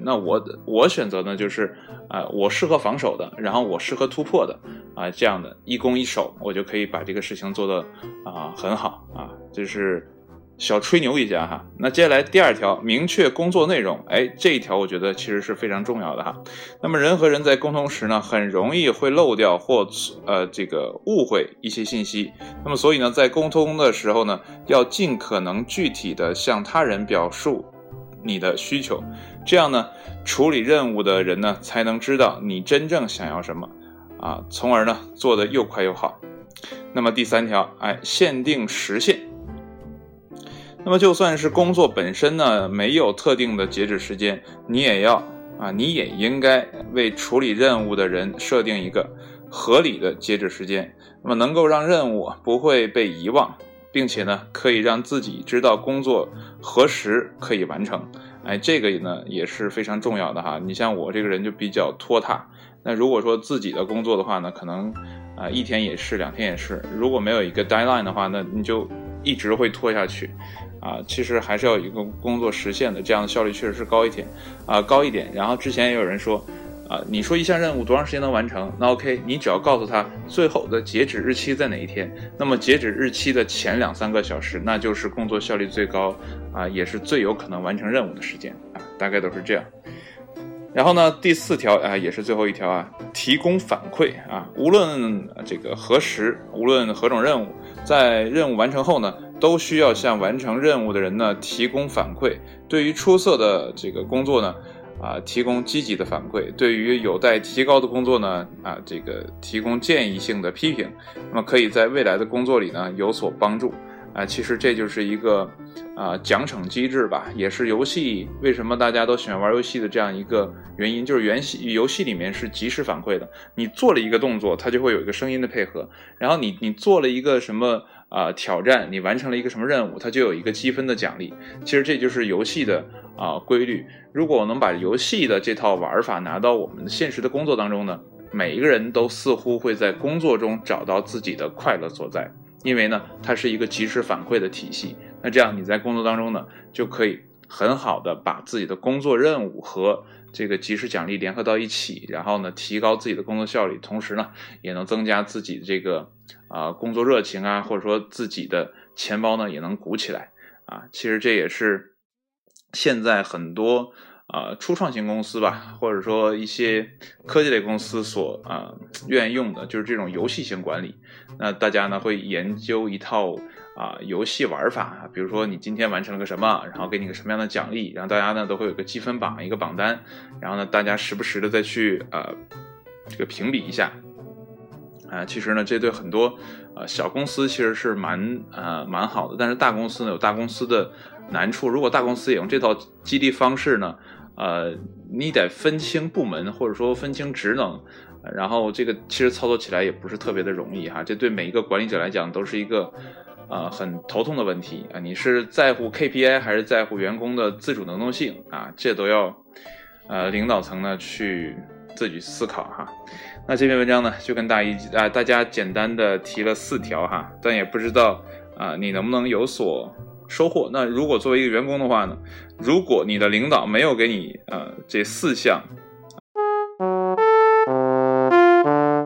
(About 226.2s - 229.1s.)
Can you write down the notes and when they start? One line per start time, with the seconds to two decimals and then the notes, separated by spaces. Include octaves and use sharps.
226.36 G#4
226.80 F#3
227.18 A4
227.67 C3
228.31 F4
228.65 D3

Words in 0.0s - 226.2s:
那我我选择呢就是啊我适合防守的，然后我适合突破的啊这样的一攻一守，我就可以把这个事情做得啊很好啊，就是。小吹牛一下哈，那接下来第二条，明确工作内容，哎，这一条我觉得其实是非常重要的哈。那么人和人在沟通时呢，很容易会漏掉或呃这个误会一些信息。那么所以呢，在沟通的时候呢，要尽可能具体的向他人表述你的需求，这样呢，处理任务的人呢才能知道你真正想要什么啊，从而呢做的又快又好。那么第三条，哎，限定时限。那么就算是工作本身呢，没有特定的截止时间，你也要啊，你也应该为处理任务的人设定一个合理的截止时间，那么能够让任务不会被遗忘，并且呢，可以让自己知道工作何时可以完成。哎，这个呢也是非常重要的哈。你像我这个人就比较拖沓，那如果说自己的工作的话呢，可能 啊一天也是，两天也是，如果没有一个 deadline 的话，那你就 一直会拖下去。啊，其实还是要有一个工作实现的，这样的效率确实是高一点，啊，高一点。然后之前也有人说，啊，你说一项任务多长时间能完成？那 OK，你只要告诉他最后的截止日期在哪一天，那么截止日期的前两三个小时，那就是工作效率最高，啊，也是最有可能完成任务的时间，啊，大概都是这样。然后呢，第四条啊，也是最后一条啊，提供反馈啊，无论这个何时，无论何种任务，在任务完成后呢，都需要向完成任务的人呢提供反馈。对于出色的这个工作呢，啊，提供积极的反馈；对于有待提高的工作呢，啊，这个提供建议性的批评，那么可以在未来的工作里呢有所帮助。啊，其实这就是一个啊奖惩机制吧，也是游戏为什么大家都喜欢玩游戏的这样一个原因，就是原戏游戏里面是及时反馈的，你做了一个动作，它就会有一个声音的配合，然后你你做了一个什么啊挑战，你完成了一个什么任务，它就有一个积分的奖励。其实这就是游戏的啊规律。如果我能把游戏的这套玩法拿到我们现实的工作当中呢，每一个人都似乎会在工作中找到自己的快乐所在。因为呢，它是一个及时反馈的体系，那这样你在工作当中呢，就可以很好的把自己的工作任务和这个及时奖励联合到一起，然后呢，提高自己的工作效率，同时呢，也能增加自己的这个啊工作热情啊，或者说自己的钱包呢也能鼓起来啊。其实这也是现在很多。啊，初创型公司吧，或者说一些科技类公司所啊愿意用的，就是这种游戏型管理。那大家呢会研究一套啊游戏玩法啊，比如说你今天完成了个什么，然后给你个什么样的奖励，然后大家呢都会有个积分榜，一个榜单，然后呢大家时不时的再去呃这个评比一下。啊，其实呢这对很多呃小公司其实是蛮呃蛮好的，但是大公司呢有大公司的难处，如果大公司也用这套激励方式呢。呃，你得分清部门，或者说分清职能，然后这个其实操作起来也不是特别的容易哈。这对每一个管理者来讲都是一个呃很头痛的问题啊。你是在乎 KPI 还是在乎员工的自主能动性啊？这都要呃领导层呢去自己思考哈。那这篇文章呢就跟大一啊大家简单的提了四条哈，但也不知道啊你能不能有所。收获。那如果作为一个员工的话呢？如果你的领导没有给你呃这四项，